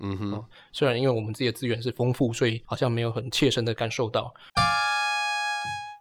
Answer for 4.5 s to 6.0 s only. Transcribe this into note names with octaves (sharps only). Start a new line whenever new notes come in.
D5 F5 G#5 D6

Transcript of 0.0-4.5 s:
嗯哼、哦，虽然因为我们自己的资源是丰富，所以好像没有很切身的感受到，